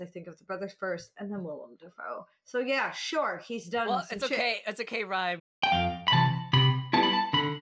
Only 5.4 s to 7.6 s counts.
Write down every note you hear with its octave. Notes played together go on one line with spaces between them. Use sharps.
G5
F2 F5
B5
C3 E3 A5
C3 B5
G3 B3 E4 A5
B5
A5
D3 B5